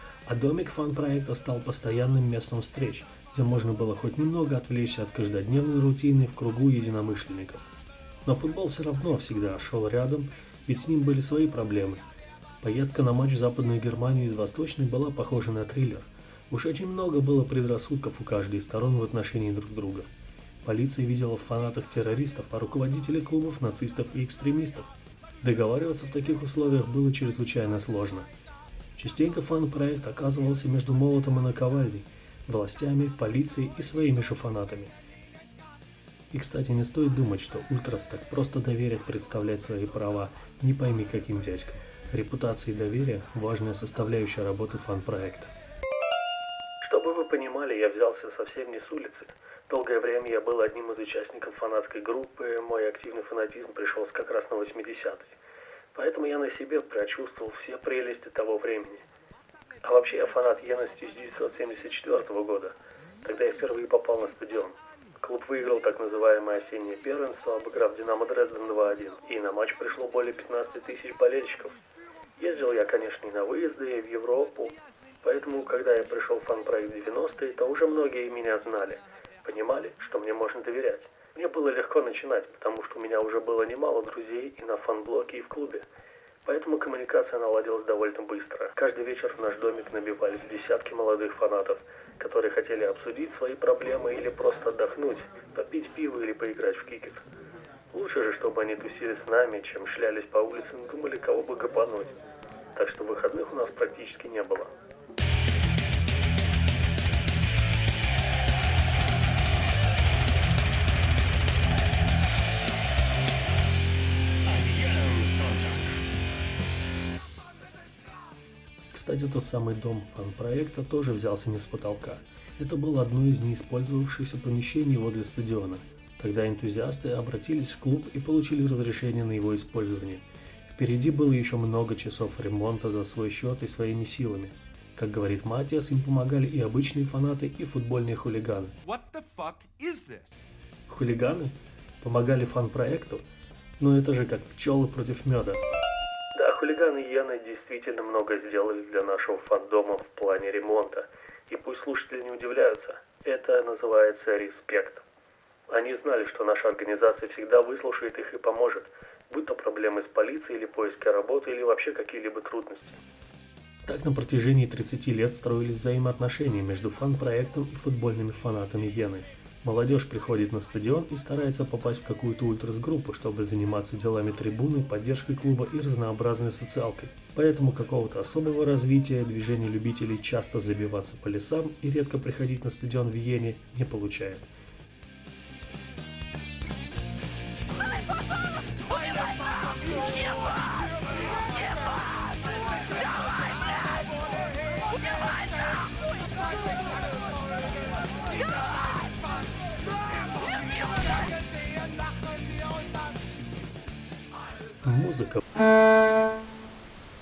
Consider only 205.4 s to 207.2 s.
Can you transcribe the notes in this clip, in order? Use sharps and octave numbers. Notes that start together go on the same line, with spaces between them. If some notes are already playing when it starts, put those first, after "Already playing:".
A3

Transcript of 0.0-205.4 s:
А домик фан-проекта стал постоянным местом встреч, где можно было хоть немного отвлечься от каждодневной рутины в кругу единомышленников. Но футбол все равно всегда шел рядом, ведь с ним были свои проблемы. Поездка на матч в Западную Германию из Восточной была похожа на триллер. Уж очень много было предрассудков у каждой из сторон в отношении друг друга. Полиция видела в фанатах террористов, а руководители клубов нацистов и экстремистов. Договариваться в таких условиях было чрезвычайно сложно. Частенько фан-проект оказывался между молотом и наковальней, властями, полицией и своими же фанатами. И, кстати, не стоит думать, что Ультрас так просто доверят представлять свои права, не пойми каким дядькам. Репутация и доверие– важная составляющая работы фан-проекта. Понимали, я взялся совсем не с улицы. Долгое время я был одним из участников фанатской группы, мой активный фанатизм пришелся как раз на 80-е. Поэтому я на себе прочувствовал все прелести того времени. А вообще я фанат Йена с 1974 года. Тогда я впервые попал на стадион. Клуб выиграл так называемое осеннее первенство, обыграв Динамо Дрезден 2-1. И на матч пришло более 15 тысяч болельщиков. Ездил я, конечно, и на выезды, и в Европу. Поэтому, когда я пришел в фан-проект 90-е, то уже многие меня знали. Понимали, что мне можно доверять. Мне было легко начинать, потому что у меня уже было немало друзей и на фан-блоке, и в клубе. Поэтому коммуникация наладилась довольно быстро. Каждый вечер в наш домик набивались десятки молодых фанатов, которые хотели обсудить свои проблемы или просто отдохнуть, попить пиво или поиграть в кикет. Лучше же, чтобы они тусили с нами, чем шлялись по улицам и думали, кого бы гопануть. Так что выходных у нас практически не было. Кстати, тот самый дом фан-проекта тоже взялся не с потолка. Это было одно из неиспользовавшихся помещений возле стадиона. Тогда энтузиасты обратились в клуб и получили разрешение на его использование. Впереди было еще много часов ремонта за свой счет и своими силами. Как говорит Матиас, им помогали и обычные фанаты, и футбольные хулиганы. What the fuck is this? Хулиганы помогали фан-проекту? Но это же как пчелы против меда. Да, хулиганы Йены действительно много сделали для нашего фандома в плане ремонта. И пусть слушатели не удивляются, это называется респект. Они знали, что наша организация всегда выслушает их и поможет, будь то проблемы с полицией или поиски работы, или вообще какие-либо трудности. Так на протяжении 30 лет строились взаимоотношения между фан-проектом и футбольными фанатами Йены. Молодежь приходит на стадион и старается попасть в какую-то ультрас-группу, чтобы заниматься делами трибуны, поддержкой клуба и разнообразной социалкой. Поэтому какого-то особого развития движение любителей часто забиваться по лесам и редко приходить на стадион в Йене не получает. Музыка